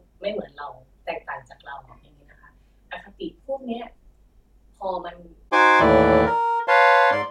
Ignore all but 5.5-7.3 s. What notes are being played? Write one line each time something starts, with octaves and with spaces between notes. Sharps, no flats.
D#4 F#4 C5 G#5 C6 D6
D#2 A2 E3 E4 D5
A#4
B4 C#5 F5 A5 C6
G#2 D5 C6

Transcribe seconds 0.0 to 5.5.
ไม่เหมือนเราแตกต่างจากเราอย่างนี้นะคะอคติพวกนี้พอมัน